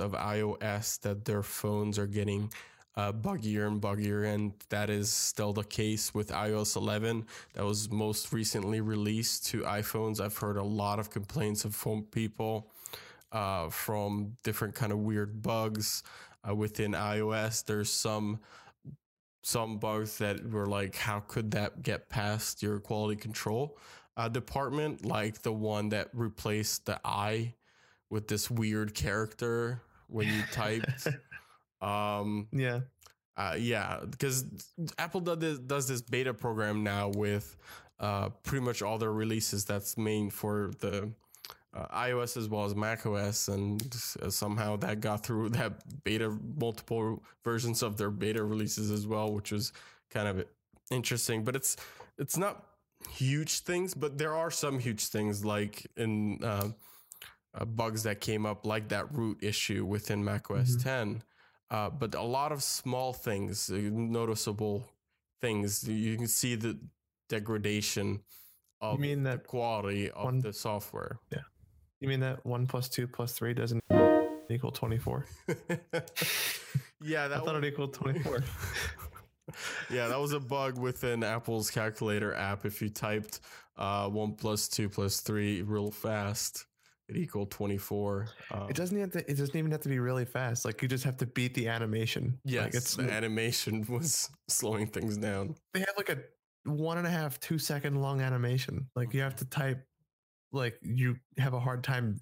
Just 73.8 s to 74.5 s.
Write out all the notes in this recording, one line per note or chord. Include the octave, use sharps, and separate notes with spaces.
D#4 F4 A#4 D#5